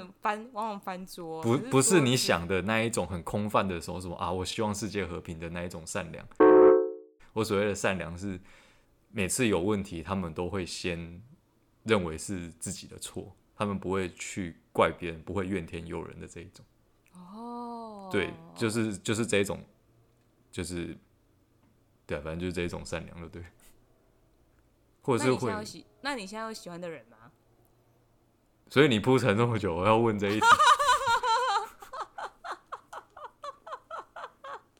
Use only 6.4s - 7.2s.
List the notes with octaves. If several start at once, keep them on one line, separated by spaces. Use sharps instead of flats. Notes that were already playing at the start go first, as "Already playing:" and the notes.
Already playing: D#4 F#4 A4 C5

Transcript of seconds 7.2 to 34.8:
我所谓的善良是每次有问题，他们都会先认为是自己的错，他们不会去怪别人，不会怨天尤人的这一种。哦，对，就是就是这一种。就是，对啊，反正就是这一种善良的对，或者是会。那你现在有喜欢的人吗？所以你铺陈这么久，我要问这一题。哈哈哈哈哈哈！